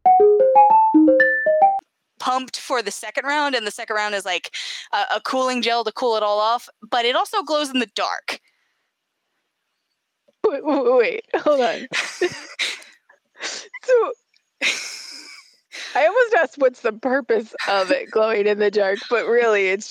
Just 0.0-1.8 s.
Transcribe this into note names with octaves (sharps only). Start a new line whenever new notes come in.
F#5
G#4
C5
G#5
A5
D#4
C5
A6
D#5
G5